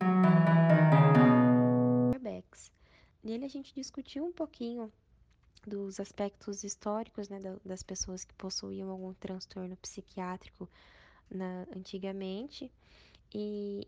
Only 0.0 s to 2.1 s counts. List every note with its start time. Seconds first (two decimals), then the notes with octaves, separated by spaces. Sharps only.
0.01 F#3
0.23 E3
0.47 E3
0.69 D#3
0.92 C#3
1.15 B2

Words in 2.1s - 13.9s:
Arbex. Nele a gente discutiu um pouquinho dos aspectos históricos né, das pessoas que possuíam algum transtorno psiquiátrico na, antigamente e